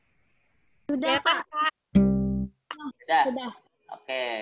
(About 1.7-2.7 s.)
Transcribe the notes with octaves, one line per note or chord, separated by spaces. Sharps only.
C2 G3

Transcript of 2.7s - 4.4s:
Sudah? Sudah. Oke.